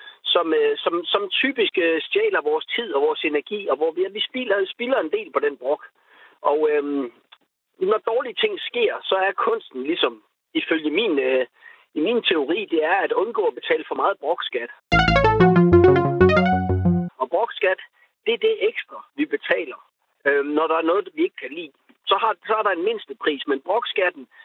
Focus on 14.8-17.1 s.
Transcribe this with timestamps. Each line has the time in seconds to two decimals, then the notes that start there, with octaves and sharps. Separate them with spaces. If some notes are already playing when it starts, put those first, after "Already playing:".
14.92 A1 F5
14.99 F#5
15.08 A1 F5
15.16 C#5
15.24 A2 A4
15.40 F3 F#4
15.56 F3 F4
15.72 F#2 F4
15.84 C#3 F#4
15.96 F4
16.05 C#3
16.21 F#2 F#4
16.29 D#5
16.36 F#3 F5
16.46 F#5
16.52 F#2
16.69 F#2
16.85 F3